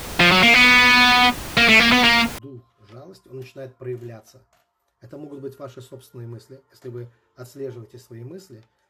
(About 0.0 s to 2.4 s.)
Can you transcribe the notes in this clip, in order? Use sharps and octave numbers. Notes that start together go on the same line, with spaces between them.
F3
F#3
A#3
B3
A#3
A3
A#3
B3
A#3